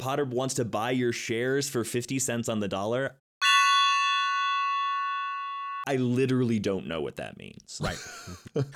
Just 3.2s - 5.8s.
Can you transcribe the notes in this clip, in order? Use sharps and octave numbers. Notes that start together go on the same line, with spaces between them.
C#6 F#6 A6 B6 E7 F7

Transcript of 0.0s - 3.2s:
Potter wants to buy your shares for 50 cents on the dollar.